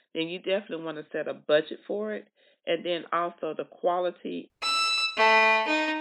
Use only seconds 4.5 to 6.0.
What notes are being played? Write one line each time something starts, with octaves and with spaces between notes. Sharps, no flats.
E6
A3
D#4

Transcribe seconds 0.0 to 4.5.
then you definitely want to set a budget for it. And then also the quality